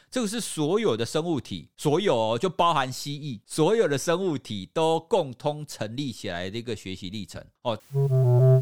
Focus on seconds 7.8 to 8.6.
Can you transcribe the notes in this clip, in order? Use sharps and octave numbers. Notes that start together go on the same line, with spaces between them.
C#3
C3
B2
C3